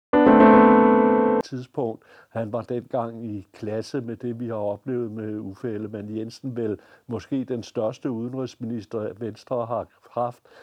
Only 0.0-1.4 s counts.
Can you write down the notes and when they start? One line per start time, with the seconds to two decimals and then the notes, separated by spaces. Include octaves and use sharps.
0.13 B3 D4
0.26 A3 C4
0.40 A3 C4
0.54 B3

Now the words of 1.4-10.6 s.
tidspunkt. Han var dengang i klasse med det, vi har oplevet med Uffe Ellemann Jensen, vel måske den største udenrigsminister, Venstre har haft,